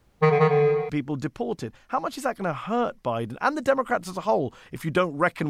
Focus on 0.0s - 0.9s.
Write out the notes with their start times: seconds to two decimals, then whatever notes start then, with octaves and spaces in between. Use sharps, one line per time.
0.22 D#3
0.31 D3
0.40 D#3
0.49 D3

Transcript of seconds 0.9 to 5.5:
people deported? How much is that going to hurt Biden and the Democrats as a whole if you don't reckon